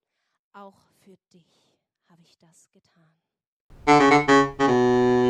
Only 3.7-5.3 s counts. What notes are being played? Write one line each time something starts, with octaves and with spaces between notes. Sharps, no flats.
D3
C#3
D3
C#3
C#3
B2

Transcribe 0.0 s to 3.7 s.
auch für dich habe ich das getan.